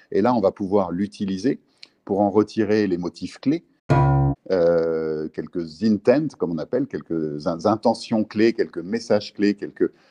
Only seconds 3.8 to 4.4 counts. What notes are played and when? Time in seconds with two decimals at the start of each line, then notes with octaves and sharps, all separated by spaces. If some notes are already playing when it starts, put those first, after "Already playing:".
3.90 C#2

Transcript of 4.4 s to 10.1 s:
euh, quelques intents, comme on appelle, quelques intentions clés, quelques messages clés, quelques